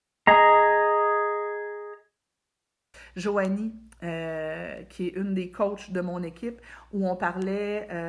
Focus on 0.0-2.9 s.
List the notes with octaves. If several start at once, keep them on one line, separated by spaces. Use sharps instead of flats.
G#4 D#5 A#5